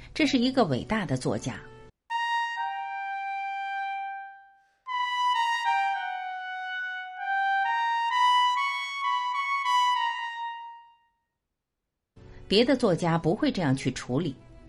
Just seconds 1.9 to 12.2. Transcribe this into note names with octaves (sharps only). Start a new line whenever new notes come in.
A#5
G5
B5
A#5
G5
F#5
G5
A#5
B5
C#6
B5
C#6
B5
A#5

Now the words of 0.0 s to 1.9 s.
这是一个伟大的作家。